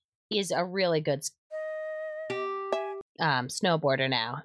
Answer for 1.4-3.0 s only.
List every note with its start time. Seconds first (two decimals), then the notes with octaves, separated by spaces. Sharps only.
1.51 D#5
2.30 G4
2.72 E5 G#5